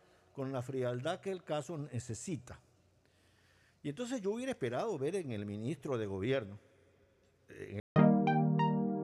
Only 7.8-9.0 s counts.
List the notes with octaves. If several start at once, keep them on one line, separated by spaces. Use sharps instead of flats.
D#3 G3 A#3 D#5
G5
A#5